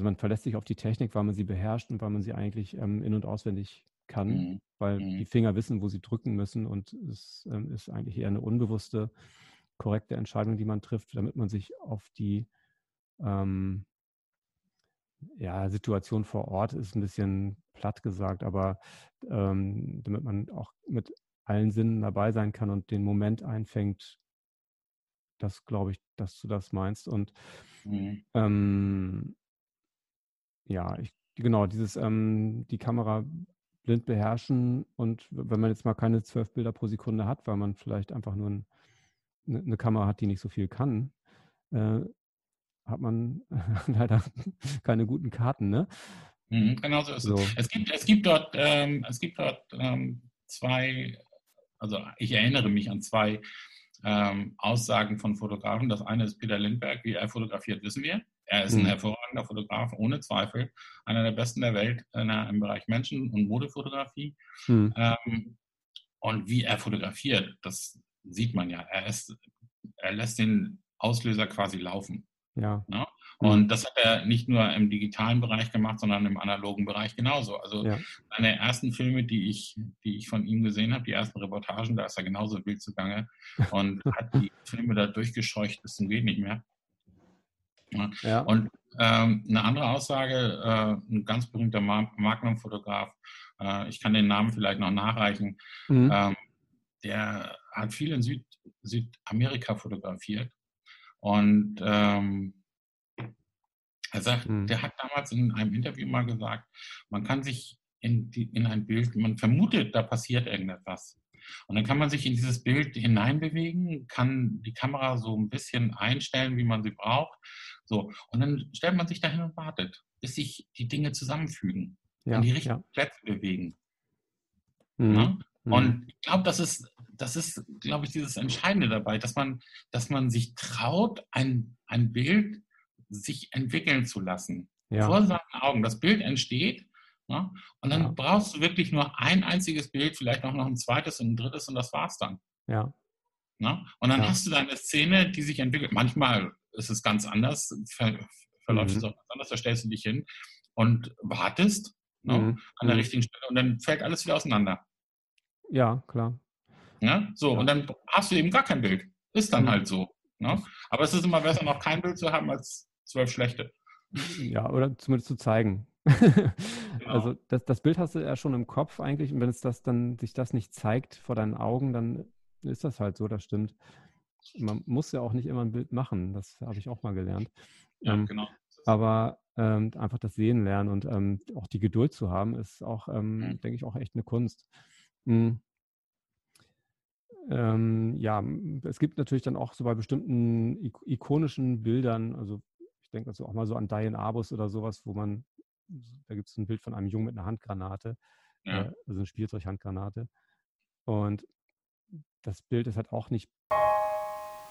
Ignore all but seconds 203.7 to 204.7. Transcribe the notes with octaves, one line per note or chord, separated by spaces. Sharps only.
D#5 G#5 C6 C#6